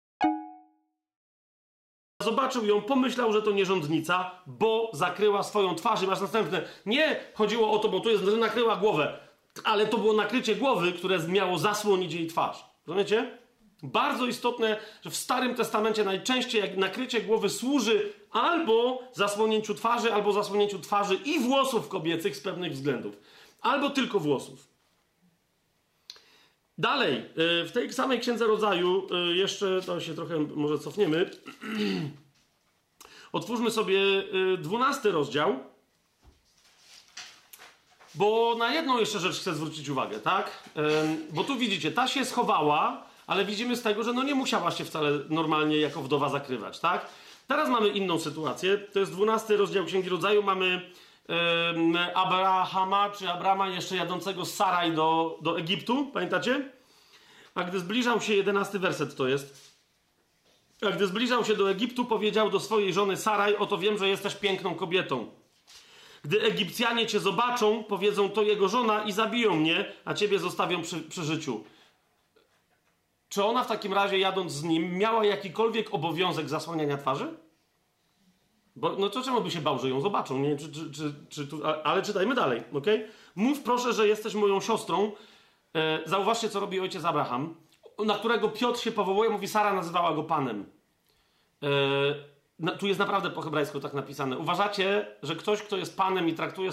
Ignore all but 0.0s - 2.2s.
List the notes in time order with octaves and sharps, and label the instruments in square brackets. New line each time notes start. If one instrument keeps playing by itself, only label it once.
[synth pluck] D#4 F#5 G#5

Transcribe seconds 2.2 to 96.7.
zobaczył ją, pomyślał, że to nierządnica, bo zakryła swoją twarz. I masz następne. Nie chodziło o to, bo tu jest, że nakryła głowę ale to było nakrycie głowy, które miało zasłonić jej twarz. Rozumiecie? Bardzo istotne, że w Starym Testamencie najczęściej jak nakrycie głowy służy albo zasłonięciu twarzy, albo zasłonięciu twarzy i włosów kobiecych z pewnych względów. Albo tylko włosów. Dalej, y, w tej samej Księdze Rodzaju, y, jeszcze to się trochę może cofniemy. Otwórzmy sobie y, dwunasty rozdział. Bo na jedną jeszcze rzecz chcę zwrócić uwagę, tak? Bo tu widzicie, ta się schowała, ale widzimy z tego, że no nie musiała się wcale normalnie jako wdowa zakrywać, tak? Teraz mamy inną sytuację. To jest 12 rozdział Księgi Rodzaju. Mamy Abrahama, czy Abrama jeszcze jadącego z Saraj do, do Egiptu, pamiętacie? A gdy zbliżał się, 11 werset to jest. A gdy zbliżał się do Egiptu, powiedział do swojej żony Saraj, oto wiem, że jesteś piękną kobietą. Gdy Egipcjanie cię zobaczą, powiedzą to jego żona i zabiją mnie, a ciebie zostawią przy, przy życiu. Czy ona w takim razie, jadąc z nim, miała jakikolwiek obowiązek zasłaniania twarzy? Bo, no to czemu by się bał, że ją zobaczą? Nie, czy, czy, czy, czy tu, ale czytajmy dalej, ok? Mów proszę, że jesteś moją siostrą. E, zauważcie, co robi ojciec Abraham, na którego Piotr się powołuje, mówi, Sara nazywała go panem. E, no, tu jest naprawdę po hebrajsku tak napisane. Uważacie, że ktoś, kto jest panem i traktuje